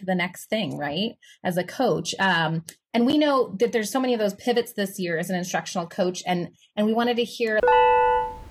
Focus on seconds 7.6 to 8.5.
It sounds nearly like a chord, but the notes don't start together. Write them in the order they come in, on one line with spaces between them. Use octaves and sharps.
B4 A5 B5